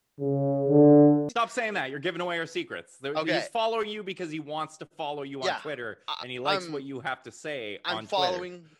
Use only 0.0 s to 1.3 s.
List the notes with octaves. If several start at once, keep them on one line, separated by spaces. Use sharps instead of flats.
C#3
D3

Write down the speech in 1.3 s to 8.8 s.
Stop saying that. You're giving away our secrets. Okay. He's following you because he wants to follow you on yeah. Twitter and he likes I'm, what you have to say I'm following Twitter.